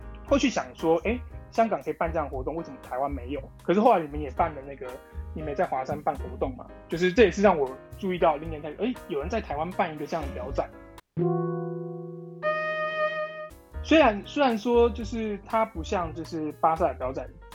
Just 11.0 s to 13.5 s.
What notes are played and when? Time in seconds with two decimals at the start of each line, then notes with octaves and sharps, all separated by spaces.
11.17 E3 F4 F#4
12.43 D#5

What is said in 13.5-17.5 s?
虽然虽然说，就是它不像就是巴塞尔表展